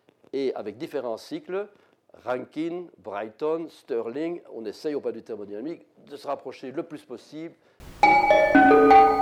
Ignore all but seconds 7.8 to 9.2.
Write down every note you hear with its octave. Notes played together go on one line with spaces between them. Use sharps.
G#5
D#5
C#4
A4
G5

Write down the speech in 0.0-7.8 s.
Et avec différents cycles, Rankine, Brighton, Stirling, on essaye au pas du thermodynamique de se rapprocher le plus possible